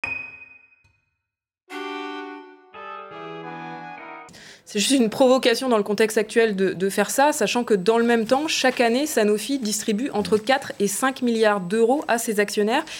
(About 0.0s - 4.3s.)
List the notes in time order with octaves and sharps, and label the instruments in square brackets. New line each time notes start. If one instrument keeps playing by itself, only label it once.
[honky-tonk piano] D#7
[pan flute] D4 [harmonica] F#4 [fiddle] G4
[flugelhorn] G3 [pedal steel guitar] G#4 E5 [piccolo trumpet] A4
[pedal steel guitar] E3 [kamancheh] G4 E5 [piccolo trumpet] G#4
[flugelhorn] B3 [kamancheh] D4 F#4 [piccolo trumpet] G#5
[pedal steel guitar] D#4 F#5 G5 [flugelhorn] E4 [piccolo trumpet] A#4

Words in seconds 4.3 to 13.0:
juste une provocation dans le contexte actuel de, faire ça, sachant que dans le même temps, chaque année, Sanofi distribue entre 4 et 5 milliards d'euros à ses actionnaires